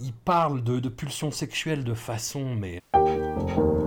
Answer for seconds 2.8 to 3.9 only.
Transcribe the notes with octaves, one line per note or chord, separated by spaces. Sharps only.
D#2 G4 G5
D#3
F1
D#2 D#3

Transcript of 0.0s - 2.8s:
Il parle de, de pulsions sexuelles de façon, mais...